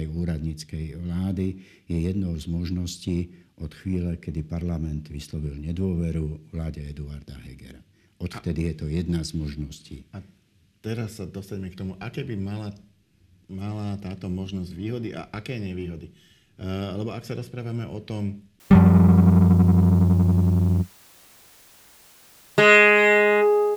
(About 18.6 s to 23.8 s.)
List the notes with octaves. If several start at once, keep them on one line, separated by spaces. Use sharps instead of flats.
F#2 F3 G3
G#3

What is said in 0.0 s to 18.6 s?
úradníckej vlády je jednou z možností od chvíle, kedy parlament vyslovil nedôveru vláde Eduarda Hegera. Odtedy je to jedna z možností. A teraz sa dostaneme k tomu, aké by mala mala táto možnosť výhody a aké nevýhody. Eh, lebo ak sa rozprávame o tom,